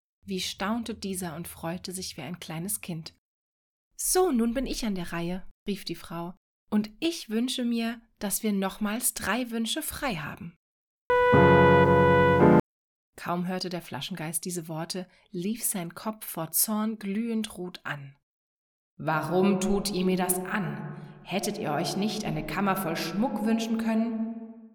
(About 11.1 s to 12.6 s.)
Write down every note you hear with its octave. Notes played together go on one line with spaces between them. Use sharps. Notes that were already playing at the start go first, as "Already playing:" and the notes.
Already playing: B4
F#2 C#3 F3
B4
D3 F3 G#3 B3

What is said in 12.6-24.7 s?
Kaum hörte der Flaschengeist diese Worte, lief sein Kopf vor Zorn glühend rot an. Warum tut ihr mir das an? Hättet ihr euch nicht eine Kammer voll Schmuck wünschen können?